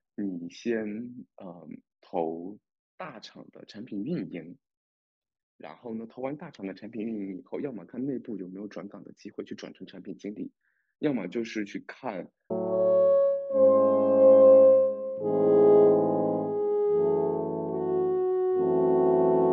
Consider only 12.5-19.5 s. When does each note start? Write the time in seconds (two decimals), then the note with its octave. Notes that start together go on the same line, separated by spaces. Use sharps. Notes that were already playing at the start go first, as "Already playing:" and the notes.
Already playing: A2 F#3 A3
12.67 C#5
13.51 A2 G#3 C#4 C5
15.19 A2 E3 G#3 C4 D#4 G#4
16.04 G#4
16.87 F#2 E3 A3
17.71 F#4
18.55 F#2 E3 A3 C4